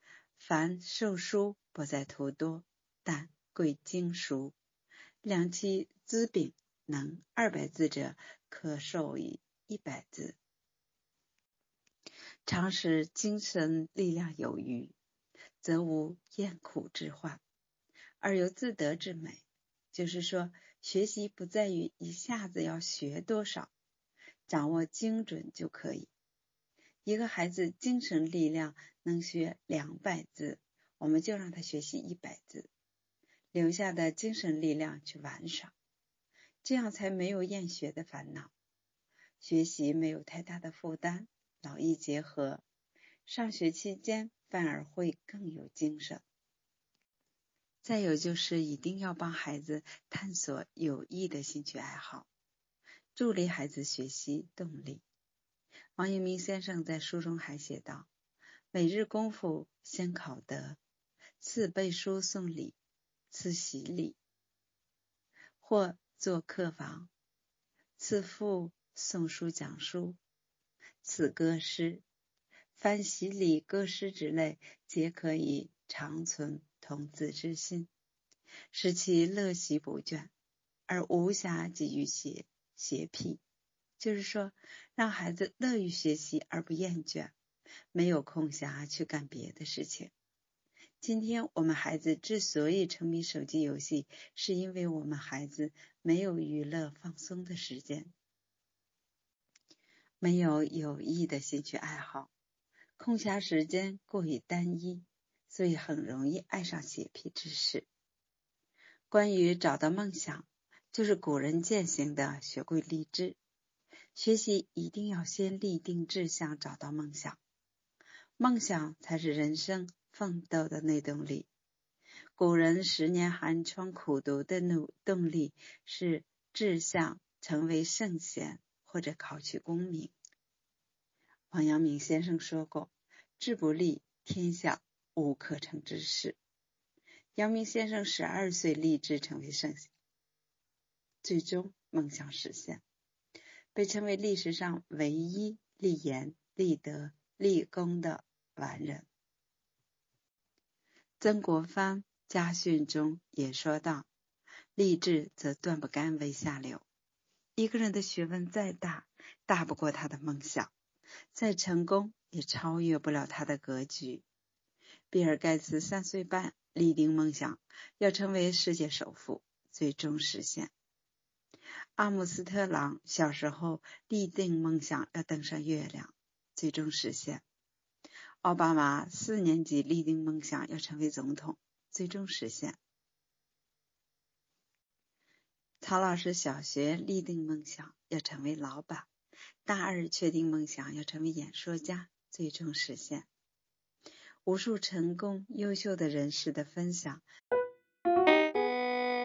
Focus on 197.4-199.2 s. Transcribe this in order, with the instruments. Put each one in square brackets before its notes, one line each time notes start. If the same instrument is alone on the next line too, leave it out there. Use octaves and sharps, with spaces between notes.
[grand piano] B4
F4
F#4
[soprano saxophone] D#4 [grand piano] G4
[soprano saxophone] B3 [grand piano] G#4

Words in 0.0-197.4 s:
：“凡授书不在图多，但贵精熟。量其资禀，能二百字者，可授以一百字。常使精神力量有余。”则无厌苦之患，而有自得之美。就是说，学习不在于一下子要学多少，掌握精准就可以。一个孩子精神力量能学两百字，我们就让他学习一百字，留下的精神力量去玩耍，这样才没有厌学的烦恼，学习没有太大的负担，劳逸结合。上学期间。反而会更有精神。再有就是一定要帮孩子探索有益的兴趣爱好，助力孩子学习动力。王阳明先生在书中还写道：“每日功夫先考得，次背书送礼，次洗礼或做客房，次复送书讲书，次歌诗。”凡洗礼、歌诗之类，皆可以长存童子之心，使其乐习不倦，而无暇给予邪邪僻。就是说，让孩子乐于学习而不厌倦，没有空暇去干别的事情。今天我们孩子之所以沉迷手机游戏，是因为我们孩子没有娱乐放松的时间，没有有益的兴趣爱好。空暇时间过于单一，所以很容易爱上写僻之事。关于找到梦想，就是古人践行的学贵立志。学习一定要先立定志向，找到梦想。梦想才是人生奋斗的内动力。古人十年寒窗苦读的努动力是志向成为圣贤或者考取功名。王阳明先生说过：“志不立，天下无可成之事。”阳明先生十二岁立志成为圣贤，最终梦想实现，被称为历史上唯一立言、立德、立功的完人。曾国藩家训中也说道：“立志则断不甘为下流。一个人的学问再大，大不过他的梦想；再成功，也超越不了他的格局。”比尔盖茨三岁半。立定梦想要成为世界首富，最终实现。阿姆斯特朗小时候立定梦想要登上月亮，最终实现。奥巴马四年级立定梦想要成为总统，最终实现。曹老师小学立定梦想要成为老板，大二确定梦想要成为演说家，最终实现。无数成功优秀的人士的分享